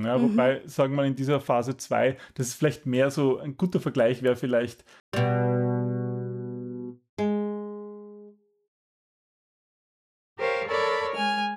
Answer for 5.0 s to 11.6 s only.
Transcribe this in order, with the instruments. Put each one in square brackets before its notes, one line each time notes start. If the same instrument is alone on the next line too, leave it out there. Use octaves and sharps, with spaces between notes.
[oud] B2 G3
[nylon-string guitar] G#3
[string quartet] G4 A#4 C5 C#5 F5
A4 A#4 C#5 D5 B5
G#3 G#5 F6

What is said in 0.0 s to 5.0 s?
Ja. Wobei, sagen wir mal, in dieser Phase 2, das ist vielleicht mehr so, ein guter Vergleich wäre vielleicht